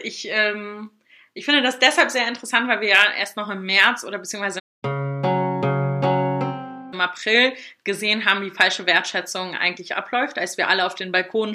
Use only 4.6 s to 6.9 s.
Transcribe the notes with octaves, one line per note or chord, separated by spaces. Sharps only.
C#3
F#3 C#4
C#3
F#3 C#4
C4